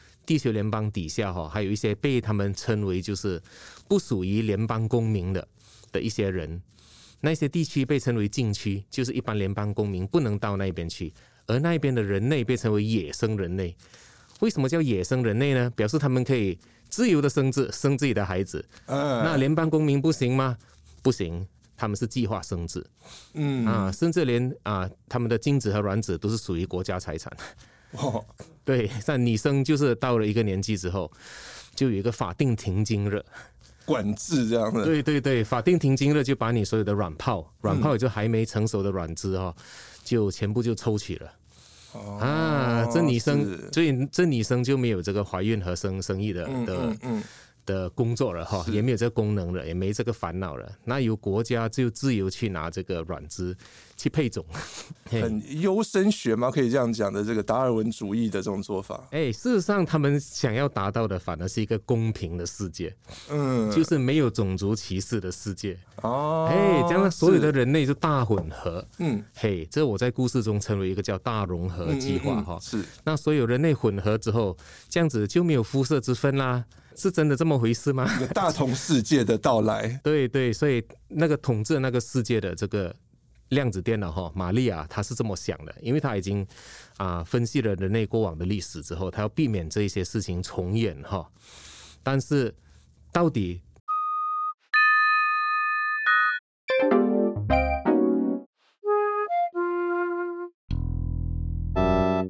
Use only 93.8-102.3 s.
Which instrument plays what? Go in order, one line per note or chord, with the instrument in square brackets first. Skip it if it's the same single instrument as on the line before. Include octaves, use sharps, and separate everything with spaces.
[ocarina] D#6
[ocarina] D#6 [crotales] A6 D#7
[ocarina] D#6 [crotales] F#6 A#6
[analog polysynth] C5 A6 D7
D4 G4 A4 C5
G#3 B3 F4 G4 A4 D5
G#2
C#2 C4 D#5 F5 G5 D7
G3 A#3 B3 C#4 D#4 F#4
[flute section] G#4
F5
F4
[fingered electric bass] E1
[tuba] F#2 [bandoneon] G3 E5 A5